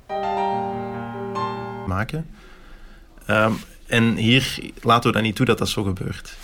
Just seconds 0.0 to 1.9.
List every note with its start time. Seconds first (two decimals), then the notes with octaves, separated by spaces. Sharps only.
0.09 G3 D#5 G5
0.23 F5 A5
0.31 G3
0.37 G5 A#5
0.52 A#2
0.72 A#2
0.94 A#2
1.14 G3
1.35 A#2 A5 C6
1.56 A#2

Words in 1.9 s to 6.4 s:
maken. Um, en hier laten we dat niet toe dat dat zo gebeurt.